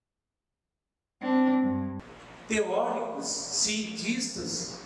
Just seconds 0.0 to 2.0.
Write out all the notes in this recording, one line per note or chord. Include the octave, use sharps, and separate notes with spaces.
C4 D4
G2